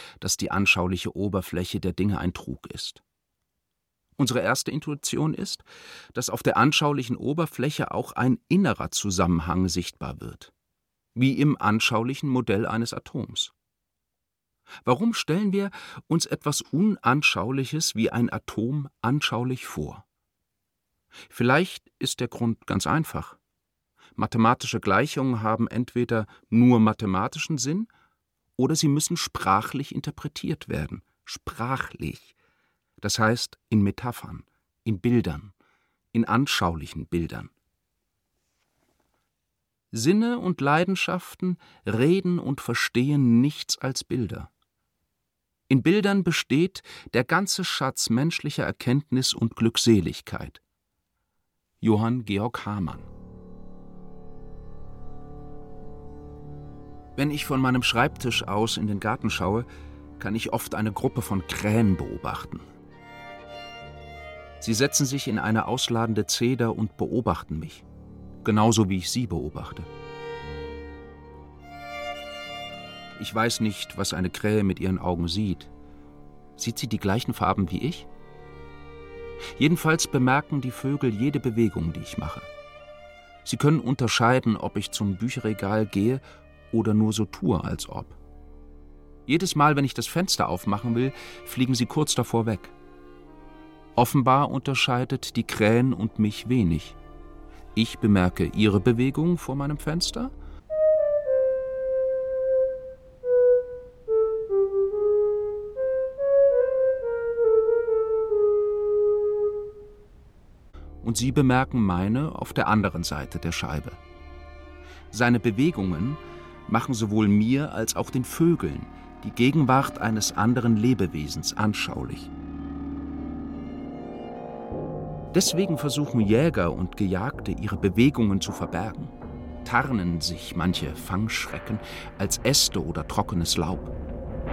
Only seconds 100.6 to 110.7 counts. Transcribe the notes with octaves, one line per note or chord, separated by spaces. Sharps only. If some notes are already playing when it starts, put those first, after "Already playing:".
D#5
D5
C5
B4
A4
G4
G4
G#4
C5
C#5
B4
C5
A#4
A#4
A4
A#4
A4
A4
G#4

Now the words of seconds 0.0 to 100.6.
dass die anschauliche Oberfläche der Dinge ein Trug ist. Unsere erste Intuition ist, dass auf der anschaulichen Oberfläche auch ein innerer Zusammenhang sichtbar wird, wie im anschaulichen Modell eines Atoms. Warum stellen wir uns etwas Unanschauliches wie ein Atom anschaulich vor? Vielleicht ist der Grund ganz einfach. Mathematische Gleichungen haben entweder nur mathematischen Sinn oder sie müssen sprachlich interpretiert werden. Sprachlich. Das heißt in Metaphern, in Bildern, in anschaulichen Bildern. Sinne und Leidenschaften reden und verstehen nichts als Bilder. In Bildern besteht der ganze Schatz menschlicher Erkenntnis und Glückseligkeit. Johann Georg Hamann Wenn ich von meinem Schreibtisch aus in den Garten schaue, kann ich oft eine Gruppe von Krähen beobachten. Sie setzen sich in eine ausladende Zeder und beobachten mich, genauso wie ich sie beobachte. Ich weiß nicht, was eine Krähe mit ihren Augen sieht. Sieht sie die gleichen Farben wie ich? Jedenfalls bemerken die Vögel jede Bewegung, die ich mache. Sie können unterscheiden, ob ich zum Bücherregal gehe oder nur so tue, als ob. Jedes Mal, wenn ich das Fenster aufmachen will, fliegen sie kurz davor weg. Offenbar unterscheidet die Krähen und mich wenig. Ich bemerke ihre Bewegung vor meinem Fenster